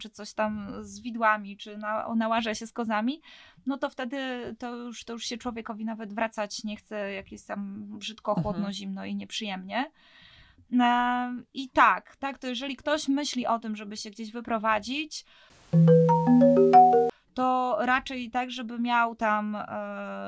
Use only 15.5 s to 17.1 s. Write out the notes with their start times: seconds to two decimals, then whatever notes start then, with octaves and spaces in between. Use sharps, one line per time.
15.73 E3
15.88 B4
16.09 A#5
16.27 B3
16.41 C#5
16.57 G4
16.73 F#5
16.93 A#4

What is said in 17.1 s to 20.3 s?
to raczej tak, żeby miał tam e,